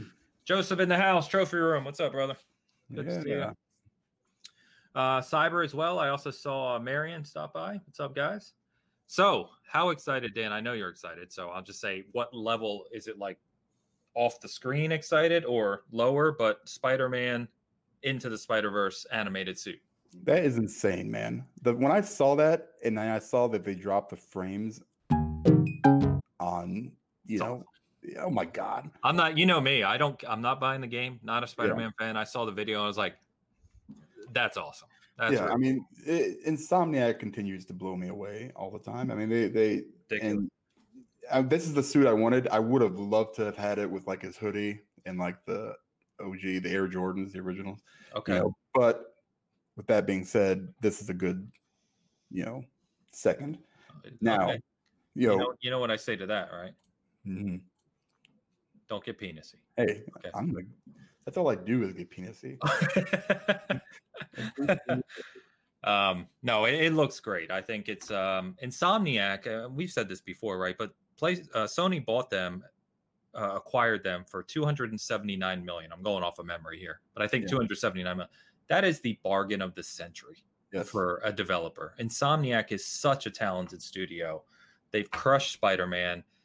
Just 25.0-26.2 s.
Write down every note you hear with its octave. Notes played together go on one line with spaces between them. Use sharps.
G1 D#2 G#5
G#2 C3 D#3 F3
D#7
C#3 C#4 G5 G6
C#2 F#2 C#3